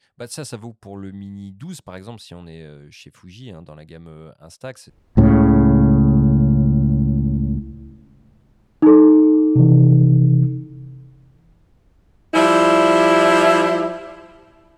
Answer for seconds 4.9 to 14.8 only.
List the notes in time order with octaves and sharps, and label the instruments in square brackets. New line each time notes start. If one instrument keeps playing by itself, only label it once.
[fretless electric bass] C#2 A2 C#3
[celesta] D#4 A4
[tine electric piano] C3 E3
[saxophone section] F3 G3 E4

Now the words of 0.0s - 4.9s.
Bah ça, ça vaut pour le Mini 12, par exemple, si on est chez Fuji, hein, dans la gamme Instax.